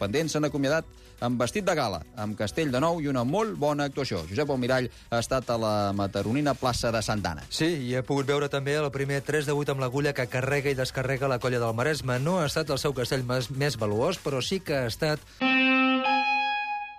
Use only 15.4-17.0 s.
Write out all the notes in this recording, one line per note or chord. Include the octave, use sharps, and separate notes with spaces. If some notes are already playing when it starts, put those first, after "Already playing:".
C4
G#5